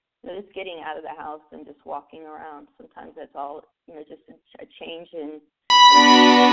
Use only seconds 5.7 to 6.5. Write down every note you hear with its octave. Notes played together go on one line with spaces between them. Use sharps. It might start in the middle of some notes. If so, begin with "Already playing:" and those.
Already playing: B5
B3 D4 F#4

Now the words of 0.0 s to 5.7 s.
you know, just getting out of the house and just walking around. Sometimes that's all. You know, just a, a change in